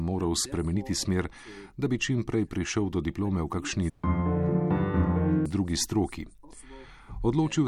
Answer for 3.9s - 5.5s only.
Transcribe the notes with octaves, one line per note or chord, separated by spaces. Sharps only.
F2 C6
D3
F3
G2
F2
D#3